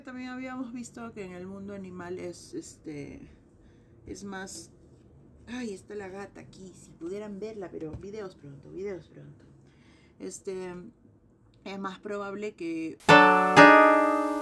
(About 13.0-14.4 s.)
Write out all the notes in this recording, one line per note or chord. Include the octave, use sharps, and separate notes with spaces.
F#3 D4 A4
D4 D#4 G#4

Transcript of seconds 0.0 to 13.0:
que también habíamos visto que en el mundo animal es este es más Ay, está la gata aquí, si pudieran verla, pero videos pronto, videos pronto. Este, es más probable que